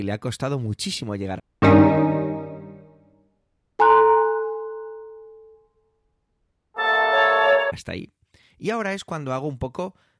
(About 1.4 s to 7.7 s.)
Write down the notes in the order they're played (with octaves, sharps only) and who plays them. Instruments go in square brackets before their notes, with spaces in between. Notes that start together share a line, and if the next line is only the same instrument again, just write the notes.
[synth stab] G2 D#3 G3 C#4 D#4
[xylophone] A4 G#5 A#5 C6 F#6
[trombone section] C2 A#3 A4 [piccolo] A5
[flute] C#5